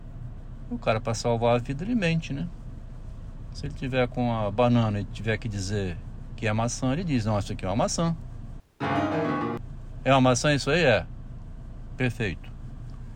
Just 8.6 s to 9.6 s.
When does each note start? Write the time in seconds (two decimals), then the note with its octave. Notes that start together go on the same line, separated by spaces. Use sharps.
8.80 G1 D2 G2 C#3
8.95 D#4
9.10 D#3 E3 D4
9.24 D2 B2
9.41 A#2